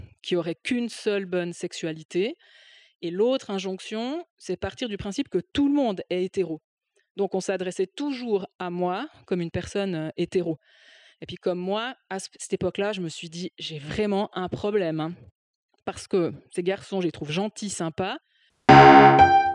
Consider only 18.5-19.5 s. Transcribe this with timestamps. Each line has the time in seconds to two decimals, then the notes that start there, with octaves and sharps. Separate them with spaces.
18.69 C#2
19.19 G5